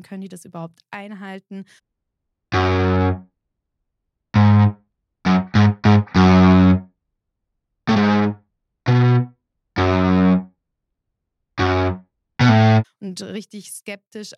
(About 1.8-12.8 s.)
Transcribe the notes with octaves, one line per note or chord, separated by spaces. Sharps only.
F#2
G#2
F#2
G#2
G#2
F#2
A2
G#2
B2
F#2
F#2
B2
A2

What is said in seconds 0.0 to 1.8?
können die das überhaupt einhalten